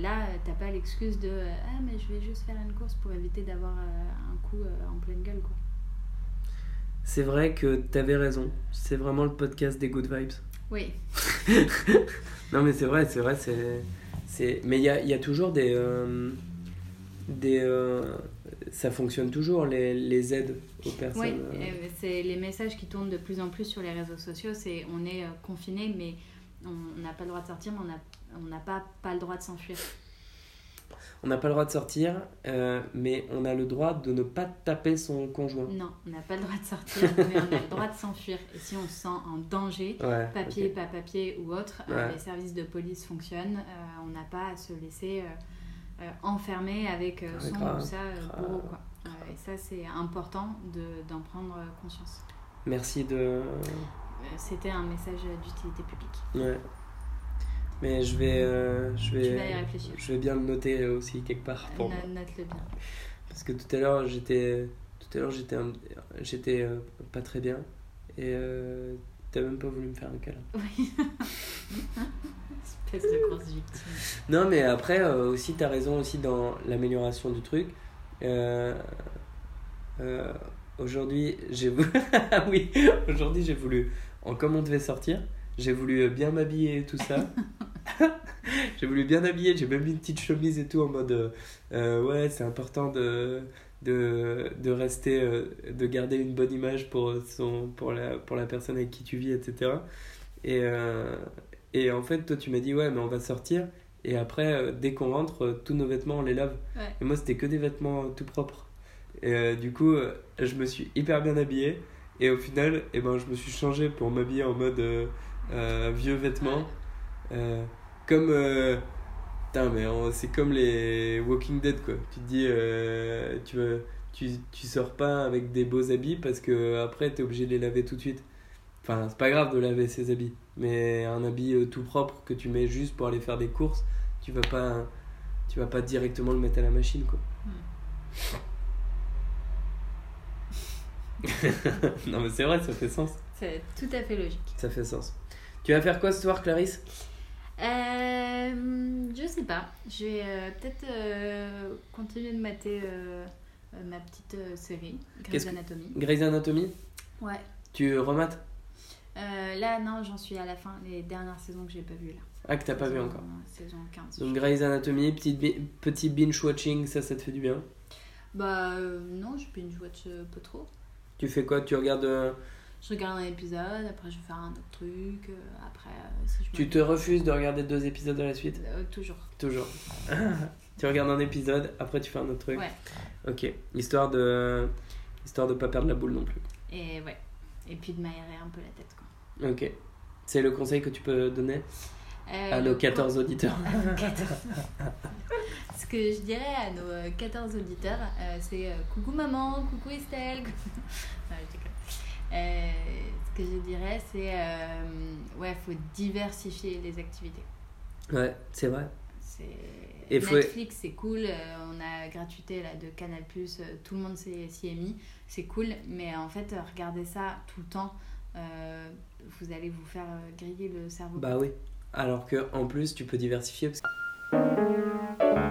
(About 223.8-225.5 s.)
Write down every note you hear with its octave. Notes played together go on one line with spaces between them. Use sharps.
F6
D#3 B3 C4 D4 C#5 D#5
G#3 A3 G#4
D4 F#4 A4 C#5 D5 E5
D2 G#3